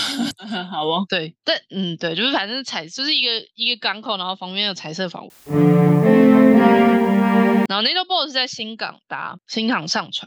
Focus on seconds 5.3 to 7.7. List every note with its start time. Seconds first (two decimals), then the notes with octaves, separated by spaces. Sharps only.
5.52 D3 F3
6.02 A3 C4
6.52 G3 A#3
7.02 G3 A#3